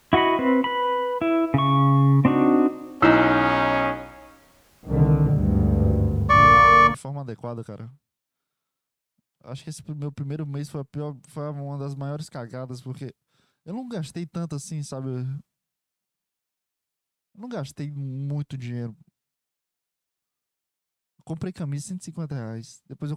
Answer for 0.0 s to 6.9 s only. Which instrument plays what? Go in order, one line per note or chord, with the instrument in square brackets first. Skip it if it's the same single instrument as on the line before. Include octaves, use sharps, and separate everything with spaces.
[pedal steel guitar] E4 F#4 D#5 F#5 B5
C4 B4
B4 B5
E4
C#3 C#6
C4 D4 D#4 F#4
[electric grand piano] B1 D#4 [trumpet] C#4 [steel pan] E4 E6
[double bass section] C2 D3 D#3
G#1 D2 G2
[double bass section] A#1 D3 A#3 [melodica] D5 C#6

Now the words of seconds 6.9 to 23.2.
forma adequada, cara. Acho que esse meu primeiro mês foi a pior, foi uma das maiores cagadas, porque eu não gastei tanto assim, sabe? Não gastei muito dinheiro. Comprei camisa de 150 reais. Depois eu